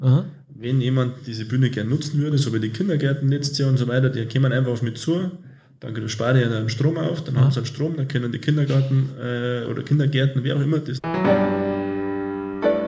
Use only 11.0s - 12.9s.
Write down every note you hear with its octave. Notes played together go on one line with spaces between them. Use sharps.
E3
F#3
G2 G3 B3 D4 G4 D5
A3 E4 B4 D5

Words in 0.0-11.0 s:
Aha. Wenn jemand diese Bühne gern nutzen würde, so wie die Kindergärten letztes Jahr und so weiter, die kommen einfach auf mich zu, dann spare ich einen Strom auf, dann Aha. haben sie einen Strom, dann können die Kindergarten äh, oder Kindergärten, wer auch immer, das